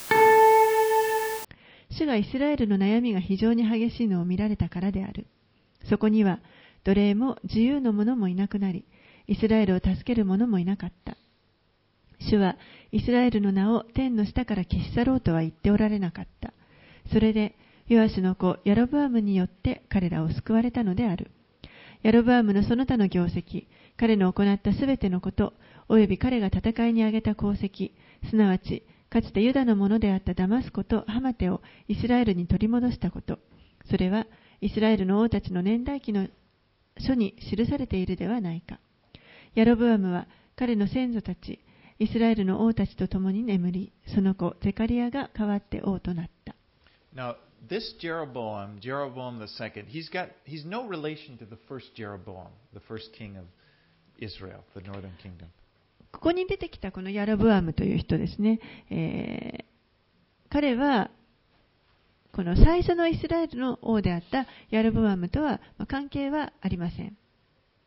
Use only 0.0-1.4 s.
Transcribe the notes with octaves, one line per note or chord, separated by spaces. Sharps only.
A4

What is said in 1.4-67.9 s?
主がイスラエルの悩みが非常に激しいのを見られたからである。そこには奴隷も自由の者もいなくなり、イスラエルを助ける者もいなかった。主はイスラエルの名を天の下から消し去ろうとは言っておられなかった。それで、ヨアシの子、ヤロブアムによって彼らを救われたのである。ヤロブアムのその他の業績、彼の行ったすべてのこと、および彼が戦いに挙げた功績、すなわち、かつてユダのものであったダマスコとハマテをイスラエルに取り戻したこと、それはイスラエルの王たちの年代記の書に記されているではないか。ヤロブアムは彼の先祖たち、イスラエルの王たちと共に眠り、その子、ゼカリアが代わって王となった。Now, this Jeroboam, Jeroboam the second, he's got he's no relation to the first Jeroboam, the first king of Israel, the northern kingdom. ここに出てきたこのヤロブアムという人ですね、えー彼はこの最初のイスラエルの王であったヤロブアムとはまあ関係はありません。